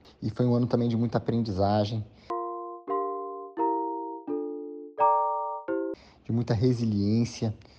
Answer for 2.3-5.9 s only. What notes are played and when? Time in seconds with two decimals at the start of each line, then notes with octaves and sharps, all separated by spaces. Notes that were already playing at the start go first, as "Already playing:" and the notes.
Already playing: F4 A#4 F5 C6
2.87 D4 G4 A#4 F5 C6
3.57 E4 G4 A#4 F5 A#5
4.28 D4 F4 A4
4.98 A4 D5 G5 A#5 D6
5.68 E4 G4 C5